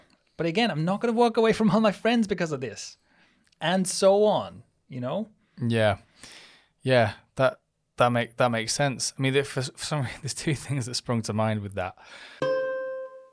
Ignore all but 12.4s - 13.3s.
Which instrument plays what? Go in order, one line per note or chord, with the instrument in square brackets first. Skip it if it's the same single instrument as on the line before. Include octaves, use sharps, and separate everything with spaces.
[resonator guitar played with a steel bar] C5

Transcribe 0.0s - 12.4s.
but again, I'm not going to walk away from all my friends because of this, and so on. You know? Yeah, yeah. That that make that makes sense. I mean, for, for some reason, there's two things that sprung to mind with that.